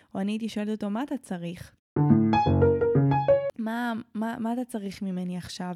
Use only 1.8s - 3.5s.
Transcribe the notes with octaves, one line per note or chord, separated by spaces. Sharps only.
D3
A2
G#5
F#1
A#4
A#4
C#3
G#5
C#5